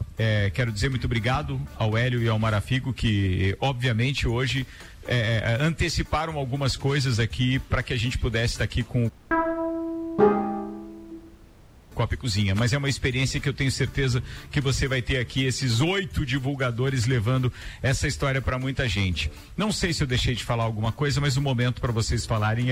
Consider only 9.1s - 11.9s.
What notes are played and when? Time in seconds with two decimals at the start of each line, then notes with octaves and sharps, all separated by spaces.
9.31 E4
10.19 G#3 G4 G#4